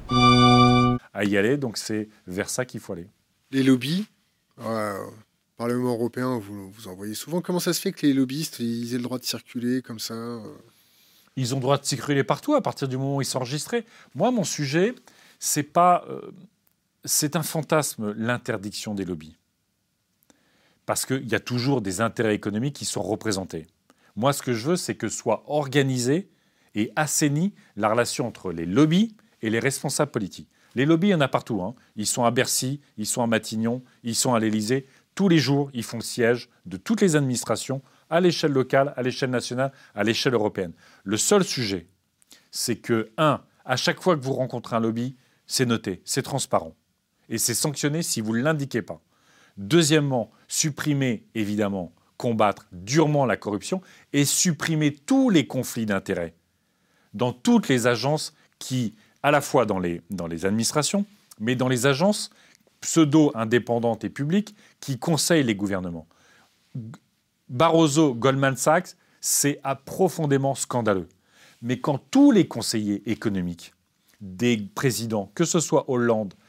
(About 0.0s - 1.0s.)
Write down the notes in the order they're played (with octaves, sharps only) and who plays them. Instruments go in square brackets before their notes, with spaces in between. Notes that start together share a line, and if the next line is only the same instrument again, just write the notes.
[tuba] B2 [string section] F#5 D6